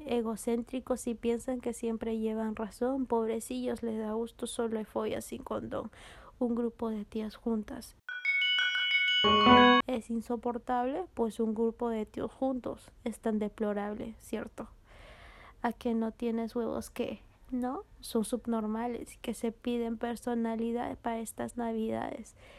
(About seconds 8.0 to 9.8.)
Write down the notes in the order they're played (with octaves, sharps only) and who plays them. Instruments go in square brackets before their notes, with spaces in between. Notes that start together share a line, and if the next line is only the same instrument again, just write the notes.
[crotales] F#6
C#7
F#7
F#6
F#6
C#7
F#7
[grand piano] G#3 [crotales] C#6
[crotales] C#6
[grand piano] B3
[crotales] G#6